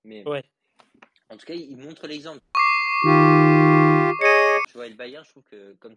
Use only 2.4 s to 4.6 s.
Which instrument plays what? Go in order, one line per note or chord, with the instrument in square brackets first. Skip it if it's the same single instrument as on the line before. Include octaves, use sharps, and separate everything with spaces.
[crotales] C#6 D6 C7
[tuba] D#3 [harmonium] F4 G4
[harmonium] G#4 C#5 D#5 [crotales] C#7 D#7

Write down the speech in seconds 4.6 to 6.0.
tu vois. Et le Bayern, je trouve que, comme